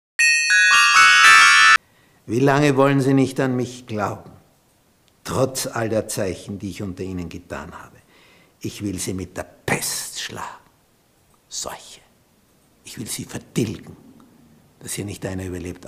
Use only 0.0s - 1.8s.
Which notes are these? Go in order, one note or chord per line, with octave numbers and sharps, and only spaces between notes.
A#6 D#7 E7
F#6 G#6
C#6 D6 F6 F7
C#6 D#6 E6 F#6 C#7 E7
F6 G6 A6 B6 D7 E7
D6 F6 G6 G#6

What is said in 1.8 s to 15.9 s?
Wie lange wollen sie nicht an mich glauben? Trotz all der Zeichen, die ich unter ihnen getan habe. Ich will sie mit der Pest schlagen. Seuche. Ich will sie vertilgen, dass hier nicht einer überlebt,